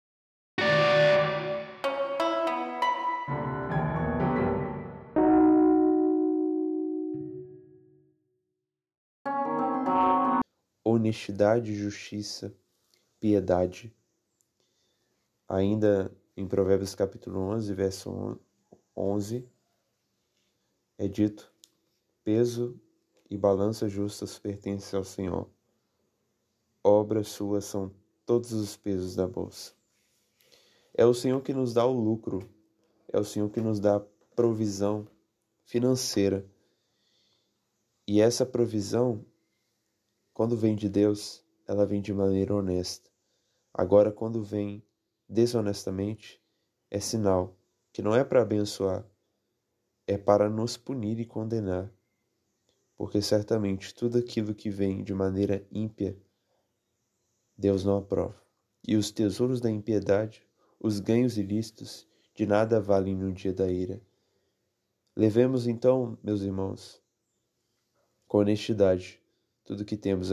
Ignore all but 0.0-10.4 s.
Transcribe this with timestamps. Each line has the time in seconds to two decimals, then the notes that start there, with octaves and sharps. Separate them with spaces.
0.59 F#4 D5
1.84 C#4
2.20 E4
2.47 B3
2.82 B5
3.28 C2 A#2 D3
3.69 A#1 D#2 G5 G#6
3.94 A#1 A#3 B3 C#6
4.19 B2 D3 F#3 G4 B4
4.36 B1 G2 A#3 B6
5.16 D#4 F#4
9.26 C#4
9.45 D#3
9.59 C4
9.74 C6
9.86 F#3
10.03 C5
10.25 B3